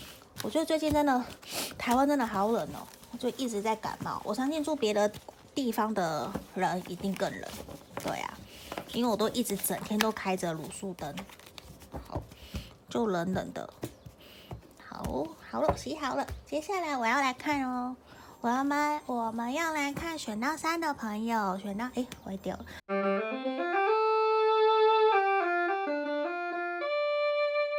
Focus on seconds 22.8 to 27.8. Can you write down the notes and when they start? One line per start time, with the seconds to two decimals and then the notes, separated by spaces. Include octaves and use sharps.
22.89 G3
23.03 G3
23.18 A3
23.31 C4
23.45 C4
23.59 F4
23.73 G4
23.87 A4
25.12 G4
25.41 F4
25.68 G4
25.87 D4
26.05 D4
26.25 F4
26.52 F4
26.81 D5